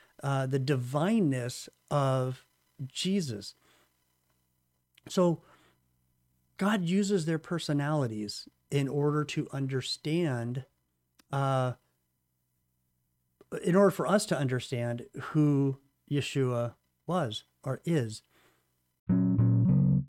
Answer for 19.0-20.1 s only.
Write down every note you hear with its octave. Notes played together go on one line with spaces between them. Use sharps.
A#2 F#3 C#4
A#2 F#3 C#4
D2 C#3 F#3 B3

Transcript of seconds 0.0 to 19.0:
uh, the divineness of Jesus. So, God uses their personalities in order to understand uh, in order for us to understand who Yeshua was or is.